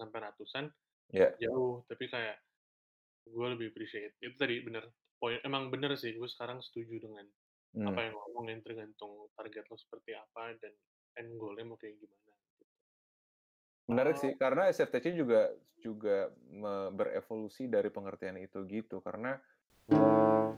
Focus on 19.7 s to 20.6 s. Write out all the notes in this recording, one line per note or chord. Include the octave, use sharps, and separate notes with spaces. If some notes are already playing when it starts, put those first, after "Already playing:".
A2 D#3 C#4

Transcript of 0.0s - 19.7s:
sampai ratusan yeah. jauh tapi kayak gue lebih appreciate itu tadi bener poin emang bener sih gue sekarang setuju dengan hmm. apa yang ngomongin tergantung target lo seperti apa dan end goalnya mau kayak gimana gitu. menarik sih karena SFTC juga juga berevolusi dari pengertian itu gitu karena